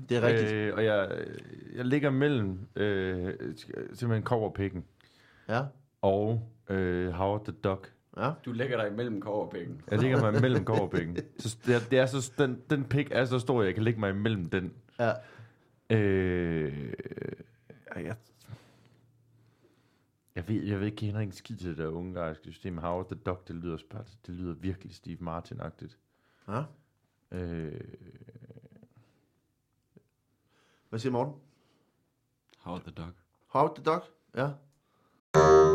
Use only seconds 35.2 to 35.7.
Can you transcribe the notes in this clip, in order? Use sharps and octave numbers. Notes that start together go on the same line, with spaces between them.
D#2